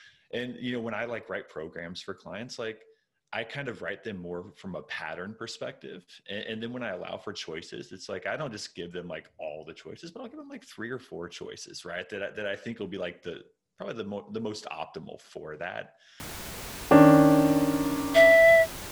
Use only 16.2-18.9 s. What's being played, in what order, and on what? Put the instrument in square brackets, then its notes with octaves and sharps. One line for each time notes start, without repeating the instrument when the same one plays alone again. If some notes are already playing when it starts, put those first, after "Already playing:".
[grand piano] D#3 C#4 D4
[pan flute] E5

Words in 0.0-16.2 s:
and you know when I like write programs for clients, like I kind of write them more from a pattern perspective. And, and, then when I allow for choices, it's like I don't just give them like all the choices, but I'll give them like three or four choices, right? That I, that I think will be like the probably the mo- the most optimal for that.